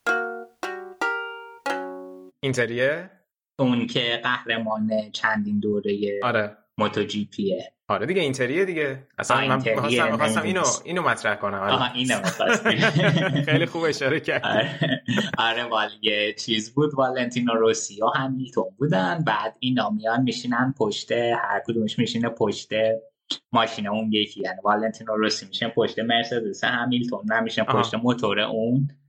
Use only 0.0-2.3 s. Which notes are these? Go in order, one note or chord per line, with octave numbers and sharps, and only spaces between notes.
A#3 F#4
G3 F#4
G4 A#4
F#3 C#4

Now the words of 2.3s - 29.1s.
اینتریه اون که قهرمان چندین دوره آره. موتو جی پیه. آره دیگه اینتریه دیگه. اصلا من خواستم اینو اینو مطرح کنم آره. آها اینو خیلی خوب اشاره کرد آره, آره والی چیز بود. والنتینو روسی و همیلتون بودن. بعد اینا میان میشینن پشت هر کدومش میشینه پشت ماشین اون یکی. یعنی والنتینو روسی میشن پشت مرسدس همیلتون نمیشن پشت موتور اون.